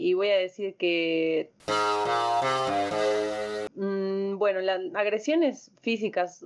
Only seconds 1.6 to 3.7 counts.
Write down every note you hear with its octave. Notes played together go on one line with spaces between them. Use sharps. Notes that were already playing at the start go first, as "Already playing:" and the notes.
G#2
A#2
C3
G2
G#2